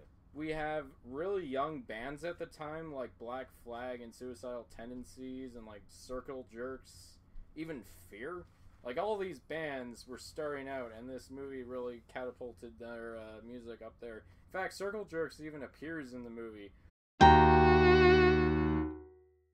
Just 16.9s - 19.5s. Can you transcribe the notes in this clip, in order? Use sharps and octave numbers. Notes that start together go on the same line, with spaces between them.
D#2 F#4 G5 A#5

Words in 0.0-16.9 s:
We have really young bands at the time, like Black Flag and Suicidal Tendencies, and like Circle Jerks, even Fear. Like all these bands were starting out, and this movie really catapulted their uh, music up there. In fact, Circle Jerks even appears in the movie.